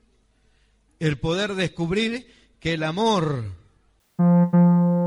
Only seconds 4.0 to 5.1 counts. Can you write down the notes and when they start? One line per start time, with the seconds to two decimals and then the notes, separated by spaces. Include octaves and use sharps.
4.19 F3
4.53 F3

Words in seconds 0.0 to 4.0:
El poder descubrir que el amor